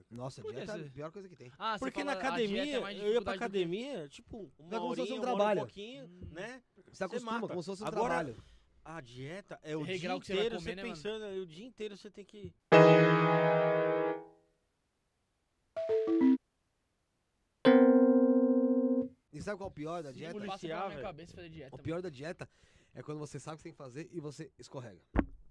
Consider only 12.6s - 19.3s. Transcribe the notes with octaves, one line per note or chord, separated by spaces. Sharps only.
D#3 E3 G#4 B4 D#5 E7
E5
A4
E4
C4
B3 C4 A#4 C5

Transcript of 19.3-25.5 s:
E sabe qual é o pior da dieta? Passa pela minha cabeça fazer dieta. O pior da dieta é quando você sabe o que você tem que fazer e você escorrega.